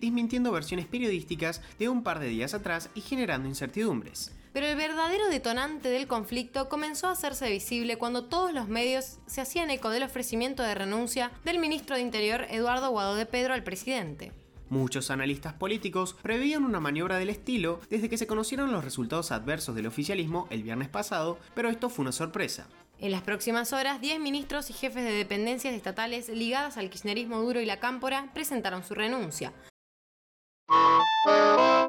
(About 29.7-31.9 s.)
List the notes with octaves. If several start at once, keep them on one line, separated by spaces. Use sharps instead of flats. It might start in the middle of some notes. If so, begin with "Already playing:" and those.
E3 B5 C#6
A5
G#3 D4 D#5
C4 E4